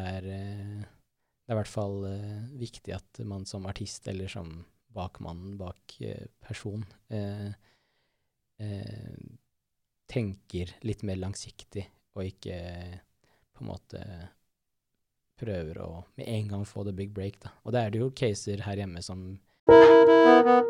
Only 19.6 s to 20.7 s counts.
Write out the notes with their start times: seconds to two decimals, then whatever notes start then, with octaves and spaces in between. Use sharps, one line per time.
19.69 E4 A#4
19.88 E4
20.07 E4
20.25 B3
20.44 B3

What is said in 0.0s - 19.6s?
er Det er i hvert fall viktig at man som artist, eller som bakmannen bak person, tenker litt mer langsiktig, og ikke på en måte prøver å med en gang få the big break. Da. Og det er det jo caser her hjemme som,